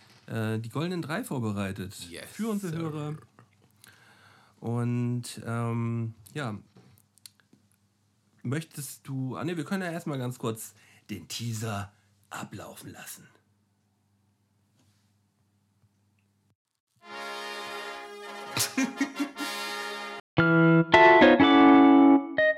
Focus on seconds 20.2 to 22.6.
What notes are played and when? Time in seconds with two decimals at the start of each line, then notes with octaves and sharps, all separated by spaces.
20.38 E3 F6
20.94 F4 F#4 A4 E5 A5
21.21 B3 D#4 F4 C5 C#5
21.40 C#4 E4 A4 F#5 D6
22.38 D#5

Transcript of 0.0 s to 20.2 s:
äh, die goldenen drei vorbereitet yes, für unsere sir. Hörer. Und ähm, ja, möchtest du. Ah, ne, wir können ja erstmal ganz kurz den Teaser ablaufen lassen.